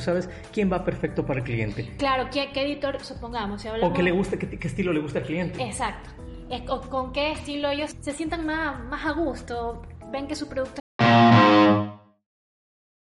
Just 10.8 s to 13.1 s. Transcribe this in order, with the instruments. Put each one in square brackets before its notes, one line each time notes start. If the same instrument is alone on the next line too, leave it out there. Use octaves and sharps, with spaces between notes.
[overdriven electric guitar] A#2
G#2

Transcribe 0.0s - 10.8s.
sabes quién va perfecto para el cliente. Claro, ¿qué, qué editor, supongamos? Si hablamos... O qué le gusta, qué, qué estilo le gusta al cliente. Exacto con qué estilo ellos se sientan más, más a gusto, ven que su producto